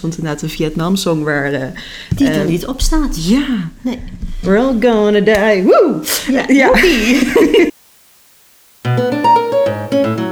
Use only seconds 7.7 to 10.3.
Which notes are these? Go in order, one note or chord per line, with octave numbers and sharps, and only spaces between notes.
B2
B3
D4
A#5
A#4
C#5
G#2
C#4
A2
F#3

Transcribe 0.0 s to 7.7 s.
Want inderdaad, de Vietnam-song waar... eh, Die er eh, niet op staat. Ja, Nee. we're all gonna die. Woo! Ja, ja.